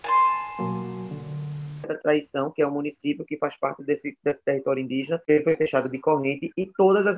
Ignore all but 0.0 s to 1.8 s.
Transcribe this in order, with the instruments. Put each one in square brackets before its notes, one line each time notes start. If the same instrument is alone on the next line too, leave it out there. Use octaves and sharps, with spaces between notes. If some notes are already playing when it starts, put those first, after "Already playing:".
[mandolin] G#5 A5 C6
[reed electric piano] B2 F#3 A#3
D3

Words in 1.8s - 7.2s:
da Traição, que é o município que faz parte desse, desse território indígena, ele foi fechado de corrente e todas as